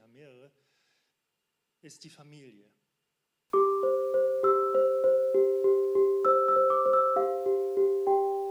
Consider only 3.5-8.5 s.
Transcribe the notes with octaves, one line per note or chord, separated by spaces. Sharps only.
G4 D6
C5
C5
G4 E6
C5
C5
G4
G4
G4
C5 E6
E6
C5
D6
C5
E6
G4 F5
G4
G4
G4 G5